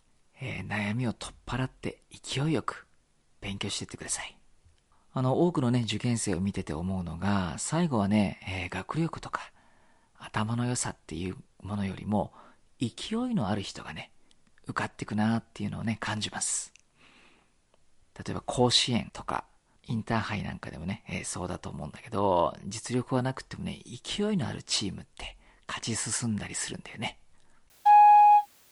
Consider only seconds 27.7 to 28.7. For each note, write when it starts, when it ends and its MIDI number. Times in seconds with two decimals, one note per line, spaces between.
27.85 28.37 80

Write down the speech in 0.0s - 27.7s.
え悩みを取っ払って勢いよく勉強していってください。あの、多くのね、受験生を見てて思うのが、最後はね、えー学力とか、頭の良さっていうものよりも、勢いのある人がね、受かってくなっていうのをね、感じます。例えば甲子園とか、インターハイなんかでもね、えーそうだと思うんだけど、実力はなくてもね、勢いのあるチームって勝ち進んだりするんだよね。